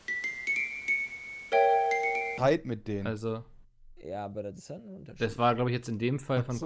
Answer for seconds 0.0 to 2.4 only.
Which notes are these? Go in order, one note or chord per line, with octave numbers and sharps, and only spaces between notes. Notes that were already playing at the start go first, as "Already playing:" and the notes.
B6
C7
C#7
D7
C#7
A#4 C#5 E5 G5
C7
C#7
D7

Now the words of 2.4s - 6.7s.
Zeit mit denen. Also, ja, aber das ist ja ein Unterschied. das war, glaube ich, jetzt in dem Fall von so.